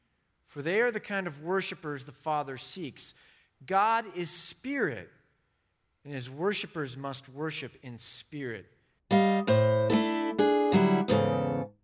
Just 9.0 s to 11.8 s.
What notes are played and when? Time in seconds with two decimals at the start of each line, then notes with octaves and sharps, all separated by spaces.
9.11 G3 D#5 F5
9.47 A2 C5
9.90 A3 D4 E4 A4
10.38 D4 G#4
10.72 D3 F#3 G3 E4
11.08 E2 G#2 C#3 A4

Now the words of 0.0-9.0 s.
for they are the kind of worshipers the Father seeks. God is spirit, and his worshipers must worship in spirit